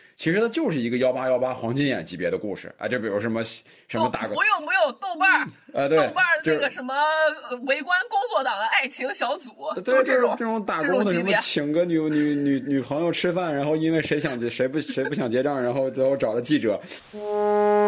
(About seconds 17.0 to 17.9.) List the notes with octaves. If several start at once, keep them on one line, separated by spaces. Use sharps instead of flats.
G#3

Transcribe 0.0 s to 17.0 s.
其实它就是一个幺八幺八黄金眼级别的故事啊，就比如什么什么大哥，我有我有，豆瓣儿啊，对，豆瓣儿那个什么围观工作党的爱情小组，对这种这种打工的什么请个女女女女朋友吃饭，然后因为谁想结谁不谁不想结账，然后最后找了记者，